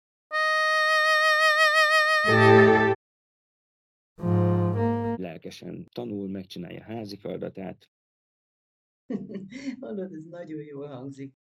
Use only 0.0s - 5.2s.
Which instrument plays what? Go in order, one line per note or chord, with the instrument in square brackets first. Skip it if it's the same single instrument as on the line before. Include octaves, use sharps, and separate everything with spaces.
[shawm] D#5
[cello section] A2 G4 A4
[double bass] G#2 F3
A#3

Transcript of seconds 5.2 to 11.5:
lelkesen tanul, megcsinálja a házi feladatát. Hallod, ez nagyon jól hangzik